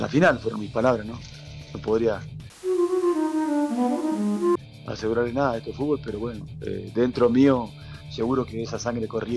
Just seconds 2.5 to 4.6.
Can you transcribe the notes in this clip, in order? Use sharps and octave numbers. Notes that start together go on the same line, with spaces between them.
F#4
F4
F#4
F4
D#4
D#4
D4
A#3
B3
D4
F4
D#4
G#3
F4